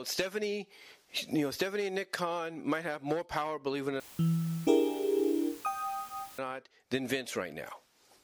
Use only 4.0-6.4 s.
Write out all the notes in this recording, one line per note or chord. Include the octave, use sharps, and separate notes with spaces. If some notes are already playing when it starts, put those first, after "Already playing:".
E3
D4 E4 G4 G#4 A#4
G5 D#6